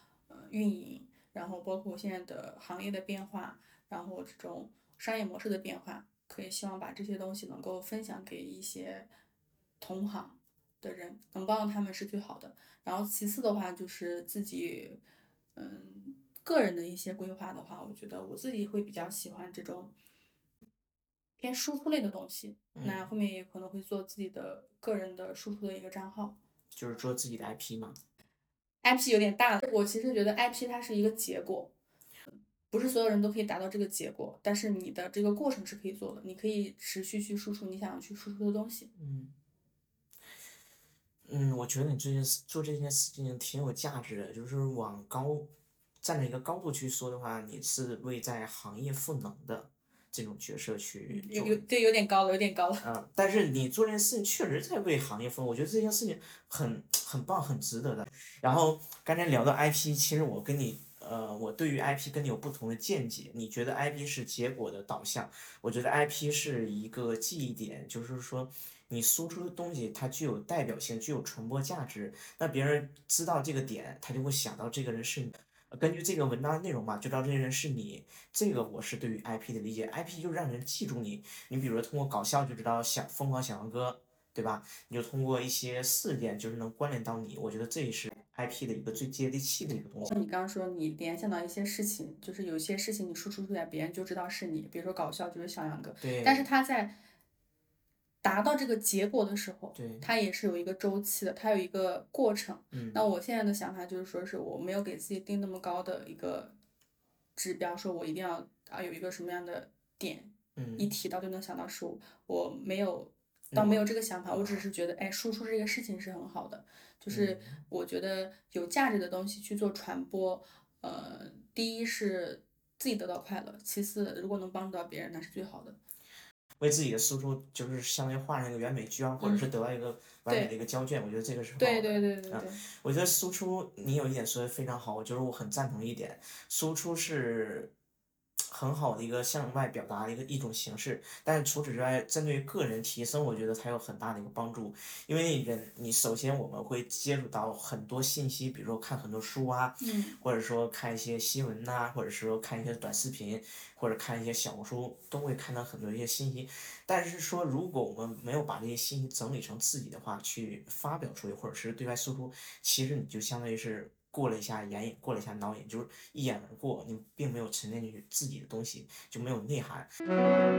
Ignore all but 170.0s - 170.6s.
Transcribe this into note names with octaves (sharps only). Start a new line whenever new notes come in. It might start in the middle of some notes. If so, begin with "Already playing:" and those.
Already playing: E4
F#3
B3
C#4
B3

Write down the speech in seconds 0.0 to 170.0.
呃运营，然后包括现在的行业的变化，然后这种商业模式的变化，可以希望把这些东西能够分享给一些同行的人，能帮到他们是最好的。然后其次的话就是自己，嗯，个人的一些规划的话，我觉得我自己会比较喜欢这种。偏输出类的东西，那后面也可能会做自己的个人的输出的一个账号，就是做自己的 IP 嘛。IP 有点大，我其实觉得 IP 它是一个结果，不是所有人都可以达到这个结果，但是你的这个过程是可以做的，你可以持续去输出你想要去输出的东西。嗯，嗯，我觉得你这件事做这件事情挺有价值的，就是往高站在一个高度去说的话，你是为在行业赋能的。这种角色去有有对有点高了，有点高了。嗯，但是你做这件事情确实在为行业服务，我觉得这件事情很很棒，很值得的。然后刚才聊到 IP，其实我跟你呃，我对于 IP 跟你有不同的见解。你觉得 IP 是结果的导向，我觉得 IP 是一个记忆点，就是说 你输出的东西它具有代表性，具有传播价值，那别人知道这个点，他就会想到这个人是。根据这个文章的内容嘛，就知道这些人是你。这个我是对于 IP 的理解，IP 就是让人记住你。你比如说通过搞笑就知道小疯狂小杨哥，对吧？你就通过一些事件就是能关联到你。我觉得这也是 IP 的一个最接地气的一个东西。像你刚刚说，你联想到一些事情，就是有些事情你输出出来，别人就知道是你。比如说搞笑就是小杨哥，对。但是他在。达到这个结果的时候，对，它也是有一个周期的，它有一个过程。嗯，那我现在的想法就是说，是我没有给自己定那么高的一个指标，说我一定要啊有一个什么样的点，嗯，一提到就能想到输，我没有，倒没有这个想法，我只是觉得，哎，输出这个事情是很好的，就是我觉得有价值的东西去做传播，呃，第一是自己得到快乐，其次如果能帮助到别人，那是最好的。为自己的输出，就是相当于画上一个完美句号，或者是得到一个完美的一个交卷，我觉得这个是好的。对对对对对。我觉得输出，你有一点说的非常好，我就是我很赞同一点，输出是很好的一个向外表达的一个一种形式。但是除此之外，针对个人提升，我觉得它有很大的一个帮助。因为人，你首先我们会接触到很多信息，比如说看很多书啊，或者说看一些新闻呐，或者说看一些短视频，或者看一些小红书，都会看到很多一些信息。但是说，如果我们没有把这些信息整理成自己的话，去发表出去，或者是对外输出，其实你就相当于是。过了一下眼瘾，过了一下脑瘾，就是一眼而过，你并没有沉淀进去自己的东西，就没有内涵。